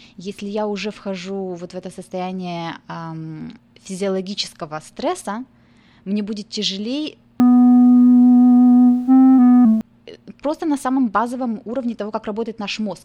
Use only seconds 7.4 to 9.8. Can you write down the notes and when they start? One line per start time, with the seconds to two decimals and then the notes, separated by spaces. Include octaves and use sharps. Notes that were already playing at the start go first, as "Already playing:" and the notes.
Already playing: B3
9.07 C4
9.38 B3
9.65 A3